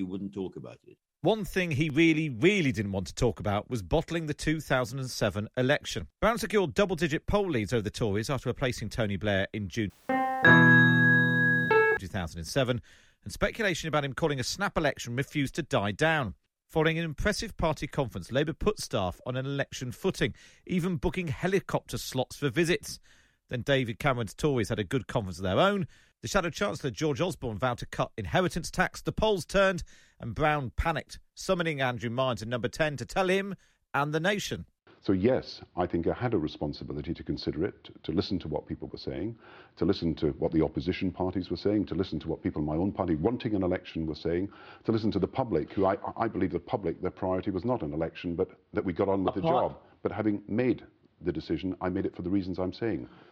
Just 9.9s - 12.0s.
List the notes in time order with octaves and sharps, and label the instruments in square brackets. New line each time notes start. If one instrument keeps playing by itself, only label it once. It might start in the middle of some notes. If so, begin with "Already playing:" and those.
[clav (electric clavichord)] C4
[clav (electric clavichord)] B2 E3 [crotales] G#6
[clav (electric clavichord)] A4